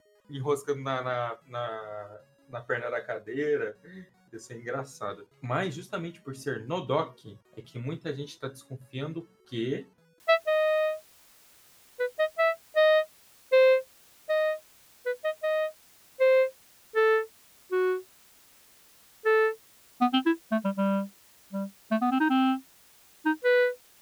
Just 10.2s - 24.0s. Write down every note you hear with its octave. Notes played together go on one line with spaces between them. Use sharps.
E5
D#5
B4
D#5
E5
D#5
C5
D#5
B4
D#5
D#5
C5
A4
F#4
A4
B3
C4
E4
A3
G3
G3
G3
A3
B3
C4
D#4
C4
D#4
B4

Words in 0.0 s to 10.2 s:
enroscando na, na, na, na perna da cadeira ia ser engraçado. Mas justamente por ser no dock, é que muita gente está desconfiando que